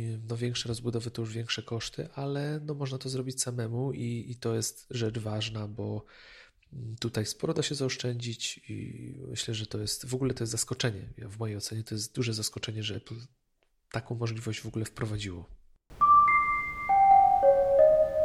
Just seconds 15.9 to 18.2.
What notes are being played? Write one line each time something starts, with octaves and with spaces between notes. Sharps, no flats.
D6
C7
G5
F#5
C#5
D#5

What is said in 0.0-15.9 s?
no większe rozbudowy to już większe koszty, ale no można to zrobić samemu i, i to jest rzecz ważna, bo tutaj sporo da się zaoszczędzić i myślę, że to jest, w ogóle to jest zaskoczenie. W mojej ocenie to jest duże zaskoczenie, że Apple taką możliwość w ogóle wprowadziło.